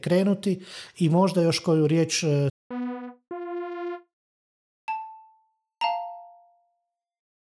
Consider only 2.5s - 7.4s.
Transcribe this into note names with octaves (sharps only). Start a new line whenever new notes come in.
B3
F4
A5
F5 A5 A#5